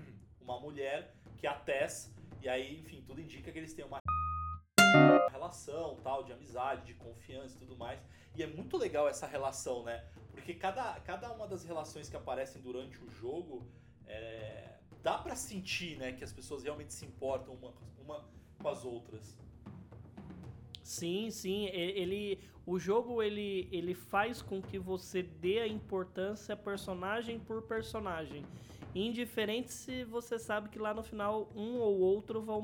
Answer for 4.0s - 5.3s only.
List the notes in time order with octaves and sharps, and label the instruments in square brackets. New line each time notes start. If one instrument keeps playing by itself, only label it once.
[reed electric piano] E2 D#6
[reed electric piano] G3 [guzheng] F5
[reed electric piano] D3 C4 [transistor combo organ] D4 F#4 D#5
[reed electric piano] C5 D5 D#6